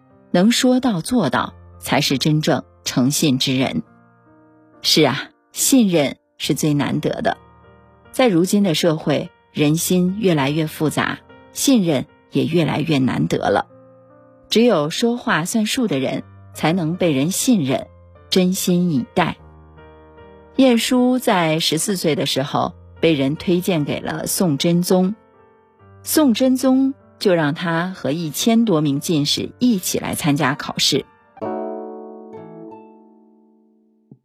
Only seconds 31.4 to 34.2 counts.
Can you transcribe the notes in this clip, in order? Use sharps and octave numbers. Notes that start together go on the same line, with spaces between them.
A3 D#4 E4 F#4 A4 C#5
E3 A4
A5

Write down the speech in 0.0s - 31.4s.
能说到做到。才是真正诚信之人。是啊，信任是最难得的。在如今的社会，人心越来越复杂，信任也越来越难得了。只有说话算数的人，才能被人信任、真心以待。晏殊在十四岁的时候被人推荐给了宋真宗，宋真宗就让他和一千多名进士一起来参加考试。